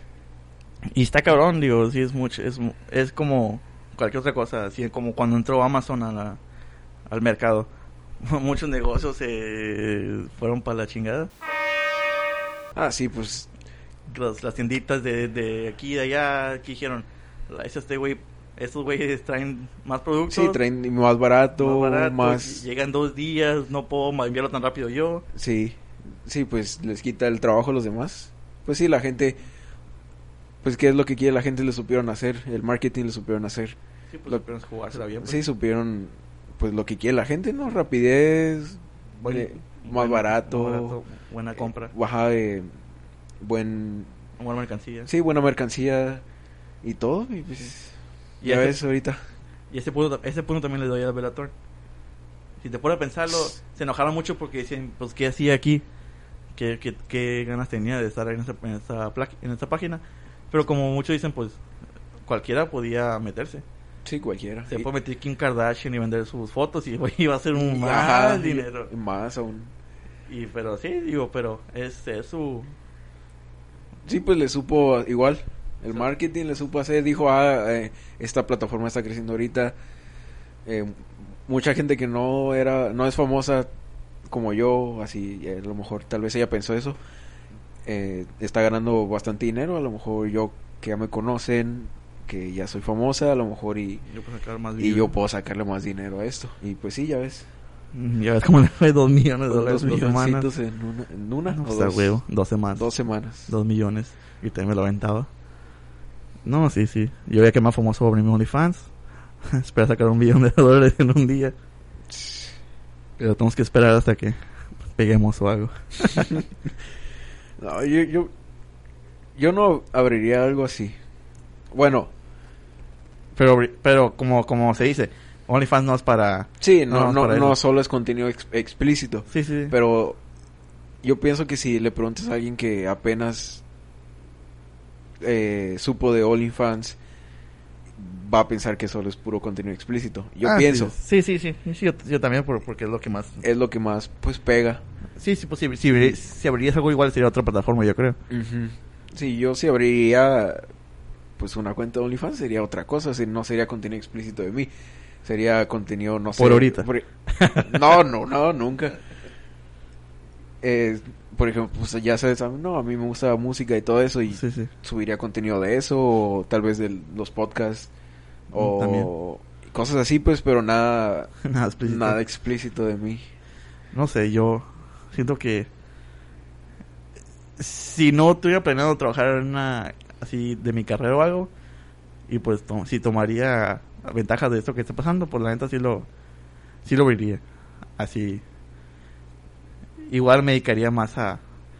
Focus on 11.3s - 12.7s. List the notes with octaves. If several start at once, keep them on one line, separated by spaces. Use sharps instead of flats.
D#4 D5 D#6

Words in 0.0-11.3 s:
Y está cabrón, digo, sí es mucho, es, mu- es como cualquier otra cosa, así como cuando entró Amazon a la- al mercado. Muchos negocios se fueron para la chingada.